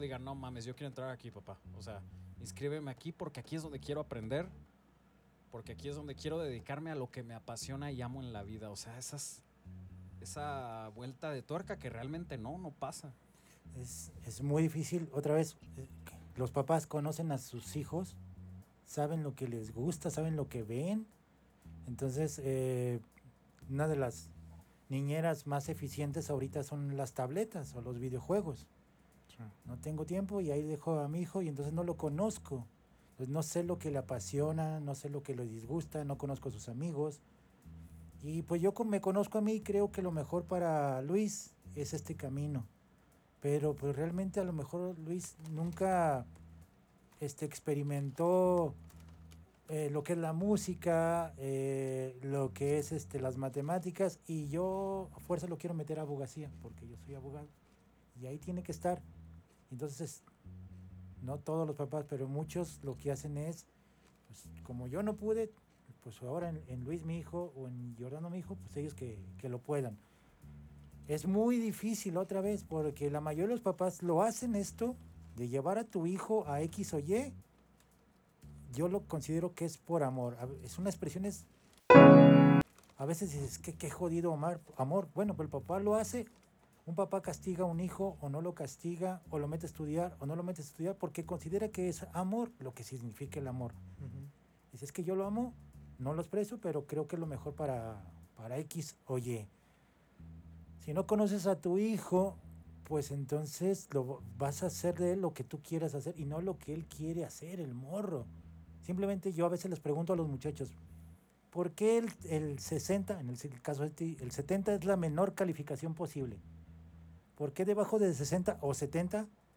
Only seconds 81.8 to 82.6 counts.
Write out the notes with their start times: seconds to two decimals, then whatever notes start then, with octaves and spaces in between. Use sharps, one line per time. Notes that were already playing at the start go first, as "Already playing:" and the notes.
81.90 B4
81.94 C#3 E3 G#3 B3 C#5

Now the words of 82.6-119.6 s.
a veces dices, que qué jodido amar, amor. Bueno, pues el papá lo hace. Un papá castiga a un hijo o no lo castiga o lo mete a estudiar o no lo mete a estudiar porque considera que es amor lo que significa el amor. Dice, es que yo lo amo, no lo expreso, pero creo que es lo mejor para, para X o Y. Si no conoces a tu hijo, pues entonces lo, vas a hacer de él lo que tú quieras hacer y no lo que él quiere hacer, el morro. Simplemente yo a veces les pregunto a los muchachos, ¿por qué el, el 60, en el, el caso de ti, el 70 es la menor calificación posible? ¿Por qué debajo de 60 o 70